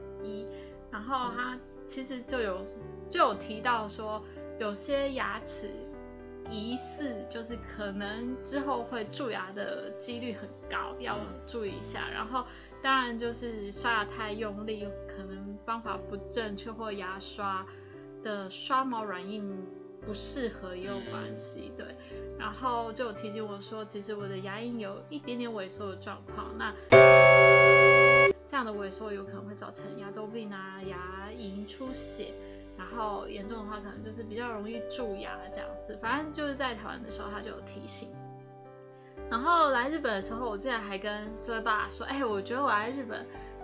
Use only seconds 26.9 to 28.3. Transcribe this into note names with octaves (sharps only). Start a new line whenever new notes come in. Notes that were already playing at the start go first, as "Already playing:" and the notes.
C3 C#5